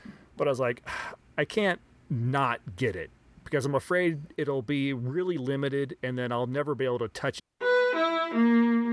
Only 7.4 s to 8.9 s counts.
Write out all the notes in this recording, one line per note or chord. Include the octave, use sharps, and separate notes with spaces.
B4
E4
A#3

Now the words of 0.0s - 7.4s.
but I was like, I can't not get it because I'm afraid it'll be really limited, and then I'll never be able to touch